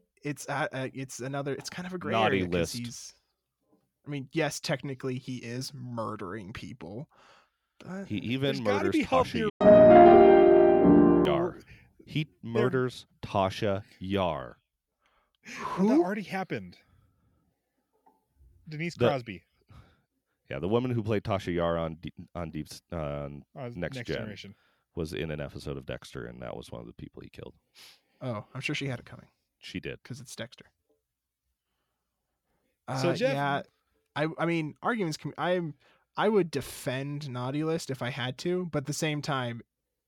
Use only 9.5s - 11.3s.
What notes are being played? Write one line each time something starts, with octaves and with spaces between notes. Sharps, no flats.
A#1 A#2 G3 D#5
D#5
F4 F5
G4 G5
D2 D3 F3 A#3 D4